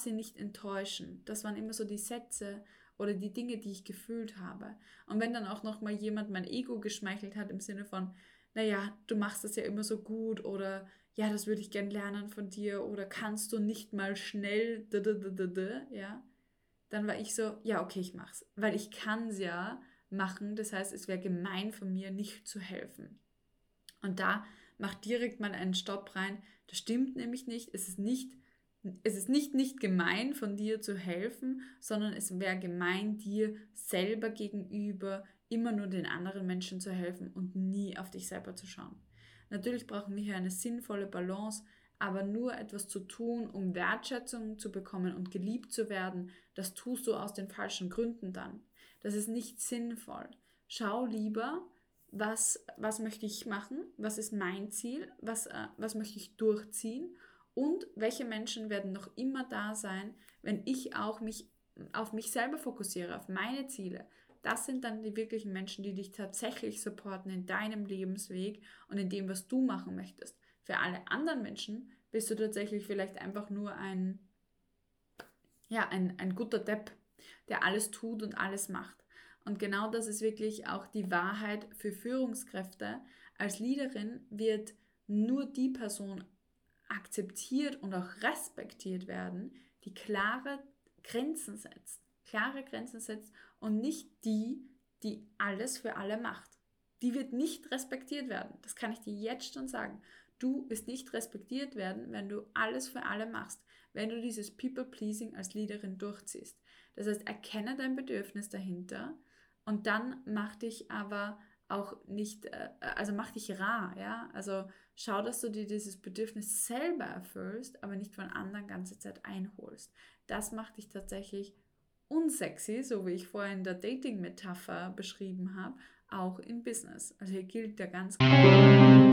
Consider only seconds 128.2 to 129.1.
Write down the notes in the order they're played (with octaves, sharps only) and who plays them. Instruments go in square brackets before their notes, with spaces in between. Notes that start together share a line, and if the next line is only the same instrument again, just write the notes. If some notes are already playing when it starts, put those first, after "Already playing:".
Already playing: [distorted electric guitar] C3
[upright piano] C#4
G3
G#3
C4